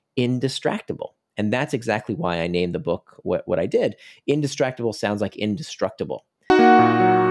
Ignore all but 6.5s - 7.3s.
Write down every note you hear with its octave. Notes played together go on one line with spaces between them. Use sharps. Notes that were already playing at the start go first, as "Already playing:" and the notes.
Already playing: D#4 F#4 F#5
A#3
A#2
F#3